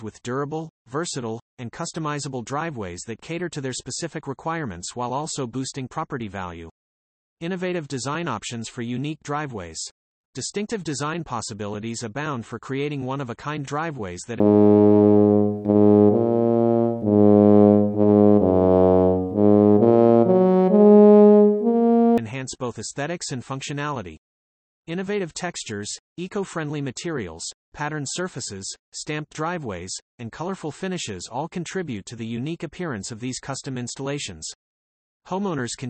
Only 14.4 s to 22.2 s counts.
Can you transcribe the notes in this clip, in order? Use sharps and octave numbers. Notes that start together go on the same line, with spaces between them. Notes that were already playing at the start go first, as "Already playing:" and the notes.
Already playing: G#2
G#2
A#2
G#2
G#2
F#2
G#2
A#2
F#3
G#3
A#3